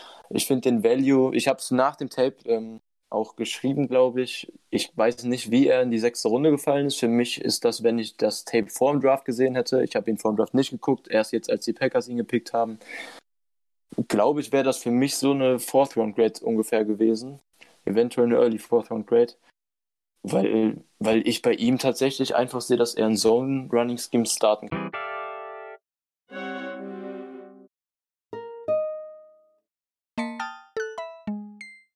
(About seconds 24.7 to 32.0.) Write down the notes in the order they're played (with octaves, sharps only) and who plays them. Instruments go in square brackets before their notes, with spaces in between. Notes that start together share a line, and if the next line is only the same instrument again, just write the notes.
[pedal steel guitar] E3 G3 C4 G#4
G4 A4 D5 E5 F5
[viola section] G3 C4 E4 C#5 F#5
G3 C4 F#4
[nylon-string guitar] A#4
D#5
[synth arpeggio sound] A#3 D#5 A5 C6 B6 C#7
G5 A5 D#6 F6 A6
A4 F#6
E5 B5
G#3
C7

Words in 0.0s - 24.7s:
Ich finde den Value, ich habe es nach dem Tape ähm, auch geschrieben, glaube ich. Ich weiß nicht, wie er in die sechste Runde gefallen ist. Für mich ist das, wenn ich das Tape vor dem Draft gesehen hätte. Ich habe ihn vor dem Draft nicht geguckt, erst jetzt, als die Packers ihn gepickt haben. Glaube ich, wäre das für mich so eine Fourth Round Grade ungefähr gewesen. Eventuell eine Early Fourth Round Grade. Weil, weil ich bei ihm tatsächlich einfach sehe, dass er ein Zone Running Scheme starten